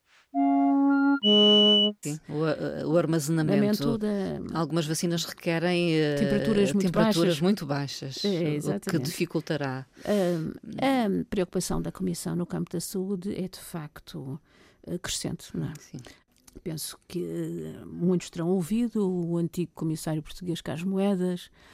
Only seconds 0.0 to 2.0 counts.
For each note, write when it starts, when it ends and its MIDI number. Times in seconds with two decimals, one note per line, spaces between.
0.34 1.15 61
0.34 0.70 77
0.90 1.18 89
1.23 1.88 56
1.23 1.85 102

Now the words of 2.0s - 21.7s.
Sim, o, eh, o armazenamento. Da... Algumas vacinas requerem uh, temperaturas, muito, temperaturas baixas. muito baixas, é, o que dificultará. Uh, a preocupação da Comissão no campo da saúde é de facto crescente, não é? Sim. Penso que eh, muitos terão ouvido o antigo comissário português Carlos Moedas